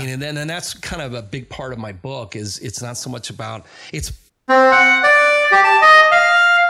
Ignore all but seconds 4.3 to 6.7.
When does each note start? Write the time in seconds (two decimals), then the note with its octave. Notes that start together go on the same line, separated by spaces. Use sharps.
4.49 C4
4.72 F#5
5.03 D5
5.52 G4
5.64 A5
5.82 D#5
6.11 F5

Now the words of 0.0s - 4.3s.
mean, and then, and that's kind of a big part of my book is it's not so much about, it's